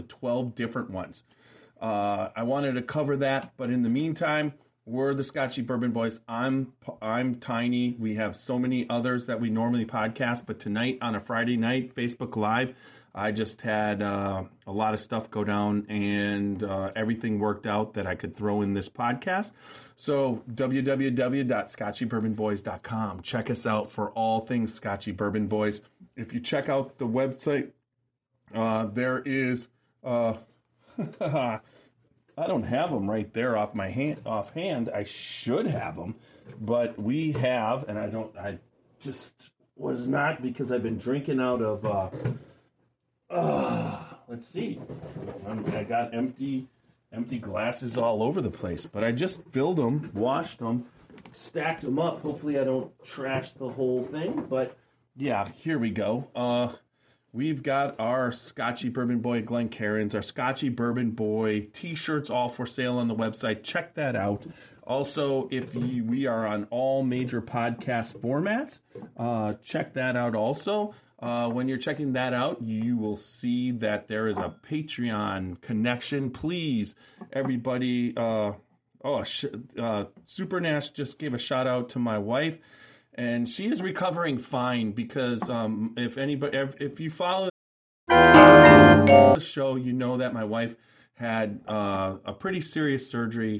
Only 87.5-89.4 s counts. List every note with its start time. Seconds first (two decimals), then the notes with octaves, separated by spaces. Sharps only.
88.10 E2 F4 B4 G5 B5 G6
88.34 D#3 G3 G#3 C5 C6
88.64 G2 A3 D4
89.07 C3 C#5 F5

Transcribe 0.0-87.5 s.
12 different ones. Uh, I wanted to cover that, but in the meantime, we're the Scotchy Bourbon Boys. I'm I'm Tiny. We have so many others that we normally podcast, but tonight on a Friday night, Facebook Live, I just had uh, a lot of stuff go down, and uh, everything worked out that I could throw in this podcast. So www.scotchybourbonboys.com. Check us out for all things Scotchy Bourbon Boys. If you check out the website, uh, there is. Uh, I don't have them right there off my hand offhand. I should have them, but we have, and I don't. I just was not because I've been drinking out of. Uh, let's see. I got empty, empty glasses all over the place, but I just filled them, washed them, stacked them up. Hopefully, I don't trash the whole thing. But yeah, here we go. Uh, we've got our Scotchy Bourbon Boy Glencairns, our Scotchy Bourbon Boy t-shirts all for sale on the website. Check that out. Also, if you, we are on all major podcast formats, uh, check that out also. Uh, when you're checking that out, you will see that there is a Patreon connection. Please, everybody, uh, oh, sh- uh, Super Nash just gave a shout out to my wife and she is recovering fine because um, if anybody if you follow